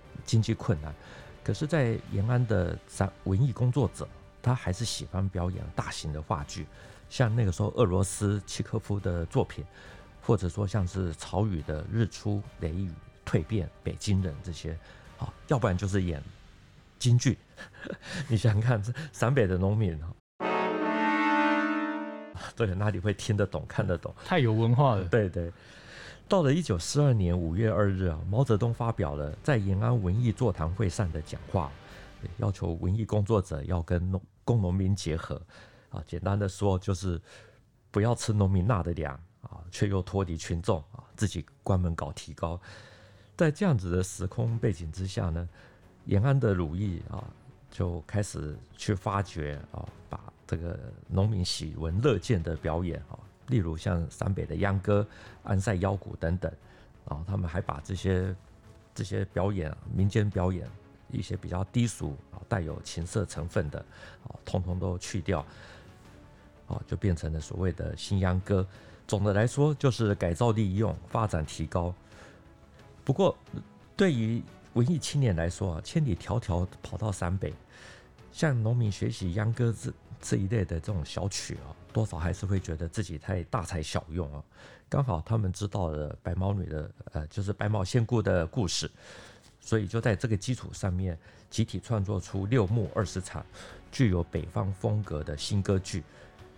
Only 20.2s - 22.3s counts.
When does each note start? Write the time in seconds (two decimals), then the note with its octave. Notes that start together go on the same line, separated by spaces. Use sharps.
20.40 C2 F#3 A3 D#4 G#4 A4
20.81 A3 D4 D#4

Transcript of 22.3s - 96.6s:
对，哪里会听得懂、看得懂？太有文化了。对对。到了一九四二年五月二日啊，毛泽东发表了在延安文艺座谈会上的讲话，要求文艺工作者要跟农工农民结合啊。简单的说，就是不要吃农民纳的粮啊，却又脱离群众啊，自己关门搞提高。在这样子的时空背景之下呢，延安的鲁艺啊。就开始去发掘啊，把这个农民喜闻乐见的表演啊，例如像陕北的秧歌、安塞腰鼓等等，然后他们还把这些这些表演、民间表演一些比较低俗啊、带有情色成分的啊，通通都去掉，啊，就变成了所谓的新秧歌。总的来说，就是改造利用、发展提高。不过，对于文艺青年来说啊，千里迢迢跑到陕北，向农民学习秧歌这这一类的这种小曲啊，多少还是会觉得自己太大材小用啊。刚好他们知道了白毛女的呃，就是白毛仙姑的故事，所以就在这个基础上面，集体创作出六幕二十场，具有北方风格的新歌剧。